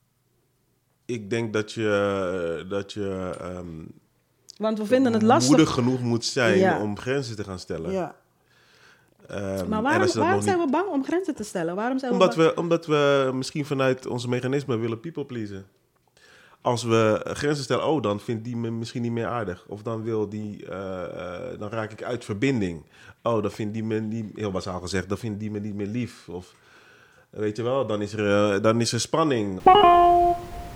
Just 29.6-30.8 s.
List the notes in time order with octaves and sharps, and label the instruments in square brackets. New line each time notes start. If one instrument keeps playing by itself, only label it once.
[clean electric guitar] F#4
G#4
F4